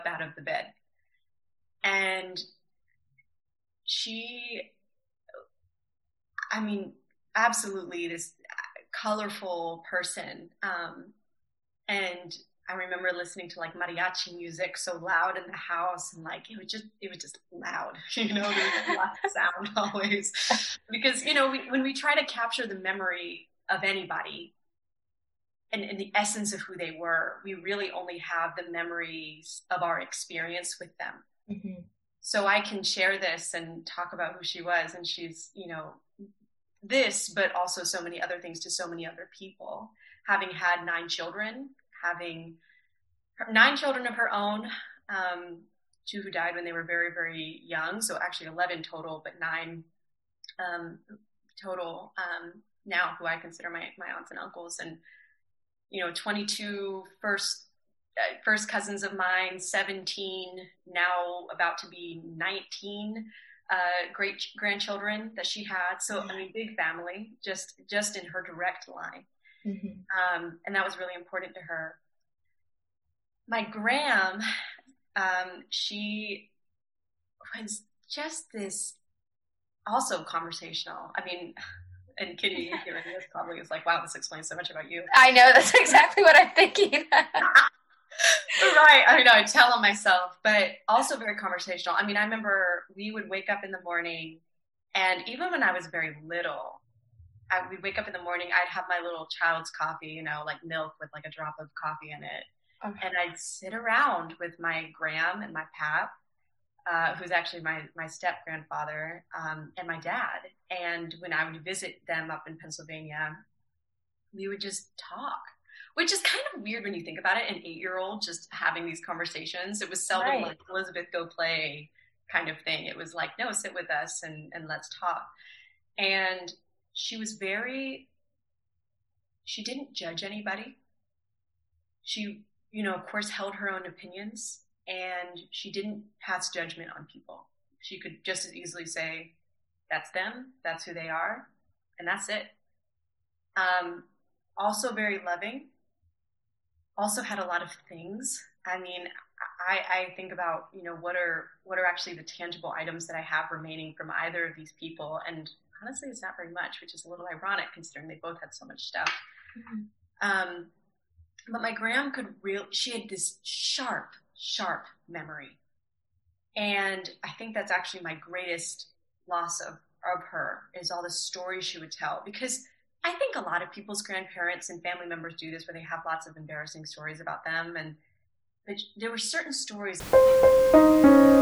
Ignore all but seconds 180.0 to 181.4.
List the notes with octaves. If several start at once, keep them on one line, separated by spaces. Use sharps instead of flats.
C5
C5
D#4
C#4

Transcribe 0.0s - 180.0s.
out of the bed. And she, I mean, absolutely this colorful person. Um, and I remember listening to like mariachi music so loud in the house and like it was just it was just loud, you know, there was lots of sound always. Because, you know, we, when we try to capture the memory of anybody and, and, the essence of who they were, we really only have the memories of our experience with them. Mm-hmm. So I can share this and talk about who she was and she's, you know, this, but also so many other things to so many other people. Having had nine children, having nine children of her own, um, two who died when they were very, very young. So actually 11 total, but nine um, total um, now who I consider my, my aunts and uncles. And, you know, 22 first, uh, first cousins of mine, 17, now about to be 19 uh, great grandchildren that she had. So I mean, big family, just just in her direct line. Mm-hmm. Um, and that was really important to her. My gram, um, she was just this also conversational. I mean, and Kitty hearing this probably is like, wow, this explains so much about you. I know, that's exactly what I'm thinking. right. I mean, I tell them myself, but also very conversational. I mean, I remember we would wake up in the morning, and even when I was very little, I, we'd wake up in the morning. I'd have my little child's coffee, you know, like milk with like a drop of coffee in it. Okay. And I'd sit around with my gram and my pap, uh, who's actually my, my step grandfather, um, and my dad. And when I would visit them up in Pennsylvania, we would just talk, which is kind of weird when you think about it. An eight year old just having these conversations. It was seldom right. like Elizabeth, go play kind of thing. It was like, no, sit with us and, and let's talk. And she was very, she didn't judge anybody. She, you know, of course, held her own opinions and she didn't pass judgment on people. She could just as easily say, that's them, that's who they are, and that's it. Um, also very loving. Also had a lot of things. I mean, I, I, think about, you know, what are what are actually the tangible items that I have remaining from either of these people, and honestly, it's not very much, which is a little ironic considering they both had so much stuff. Mm-hmm. Um, but my gram could real, she had this sharp, sharp memory. And I think that's actually my greatest loss of, of her is all the stories she would tell because I think a lot of people's grandparents and family members do this where they have lots of embarrassing stories about them. And but there were certain stories